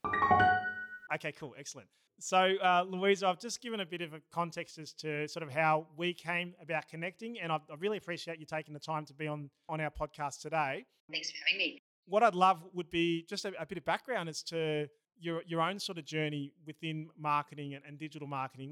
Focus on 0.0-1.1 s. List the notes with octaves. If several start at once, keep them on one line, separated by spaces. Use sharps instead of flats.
D6
A#6
C#6
F#5
F#6